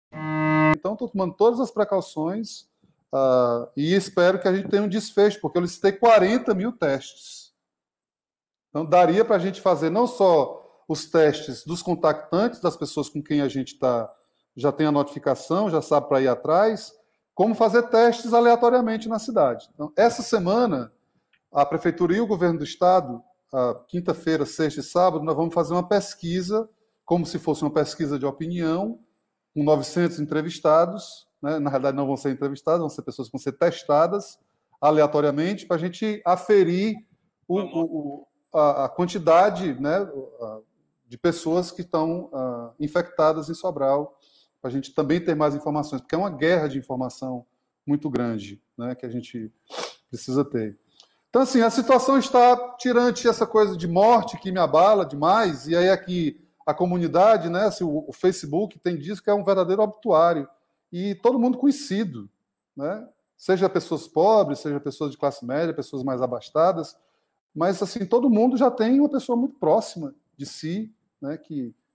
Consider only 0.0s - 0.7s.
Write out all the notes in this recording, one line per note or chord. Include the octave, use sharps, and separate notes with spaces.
D#3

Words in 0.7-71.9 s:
Então, estou tomando todas as precauções uh, e espero que a gente tenha um desfecho, porque eu licitei 40 mil testes. Então, daria para a gente fazer não só os testes dos contactantes, das pessoas com quem a gente está, já tem a notificação, já sabe para ir atrás, como fazer testes aleatoriamente na cidade. Então, essa semana, a Prefeitura e o Governo do Estado, quinta-feira, sexta e sábado, nós vamos fazer uma pesquisa como se fosse uma pesquisa de opinião, com 900 entrevistados, né? na realidade não vão ser entrevistados, vão ser pessoas que vão ser testadas aleatoriamente, para a gente aferir o, o, a, a, quantidade né, de pessoas que estão uh, infectadas em Sobral, para a gente também ter mais informações, porque é uma guerra de informação muito grande né, que a gente precisa ter. Então, assim, a situação está tirante essa coisa de morte que me abala demais, e aí aqui a comunidade, né, assim, o, o, Facebook tem disso que é um verdadeiro obituário e todo mundo conhecido, né? Seja pessoas pobres, seja pessoas de classe média, pessoas mais abastadas, mas assim todo mundo já tem uma pessoa muito próxima de si, né, que,